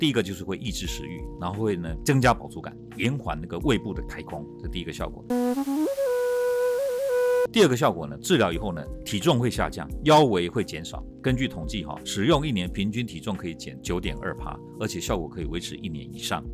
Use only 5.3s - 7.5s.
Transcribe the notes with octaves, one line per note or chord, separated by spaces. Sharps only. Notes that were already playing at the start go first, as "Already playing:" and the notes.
Already playing: B3
C#4
C#4
D#4
C#5
C#5
B4
C#5
B4
C#5
B4